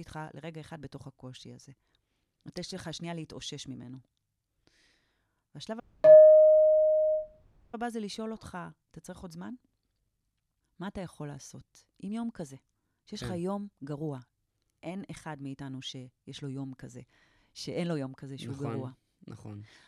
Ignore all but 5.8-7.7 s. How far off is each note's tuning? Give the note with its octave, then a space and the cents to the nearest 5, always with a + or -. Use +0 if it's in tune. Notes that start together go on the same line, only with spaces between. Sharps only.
D#5 -5